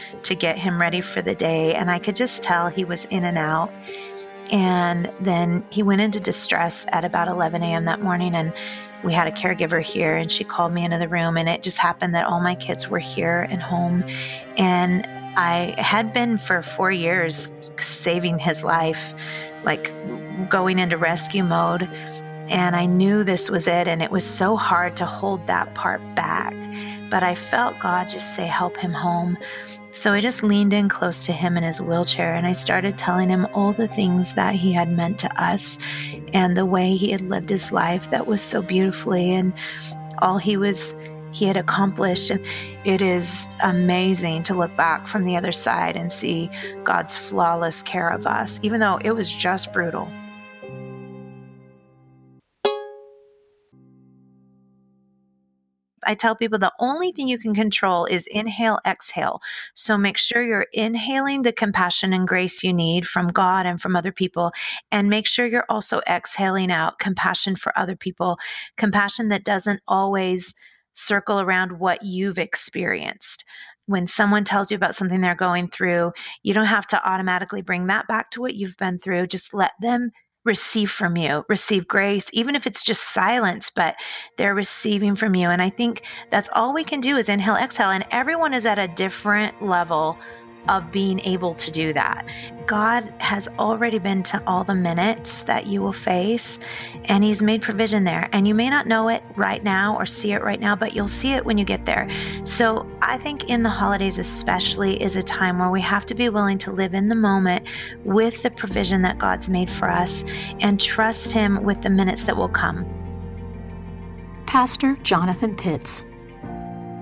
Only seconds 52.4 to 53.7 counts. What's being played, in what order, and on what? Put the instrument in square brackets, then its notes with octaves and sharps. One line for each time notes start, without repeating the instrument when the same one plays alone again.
[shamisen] G#4 C#5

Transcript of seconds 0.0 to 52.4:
to get him ready for the day. And I could just tell he was in and out. And then he went into distress at about 11 a.m. that morning. And we had a caregiver here and she called me into the room. And it just happened that all my kids were here and home. And I had been for four years saving his life, like going into rescue mode. And I knew this was it. And it was so hard to hold that part back. But I felt God just say, help him home. So I just leaned in close to him in his wheelchair and I started telling him all the things that he had meant to us and the way he had lived his life that was so beautifully and all he was he had accomplished and it is amazing to look back from the other side and see God's flawless care of us even though it was just brutal.